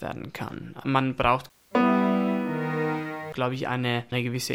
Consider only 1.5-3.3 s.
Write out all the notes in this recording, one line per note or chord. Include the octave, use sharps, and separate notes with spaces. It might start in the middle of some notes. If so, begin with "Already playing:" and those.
G3 B3 E4
D#3 A#4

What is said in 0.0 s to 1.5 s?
werden kann. Man braucht,